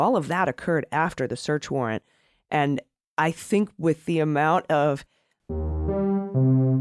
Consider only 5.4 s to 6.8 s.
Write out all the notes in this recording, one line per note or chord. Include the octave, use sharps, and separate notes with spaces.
D#2
D#2
G3
C3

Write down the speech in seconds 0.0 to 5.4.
All of that occurred after the search warrant, and I think with the amount of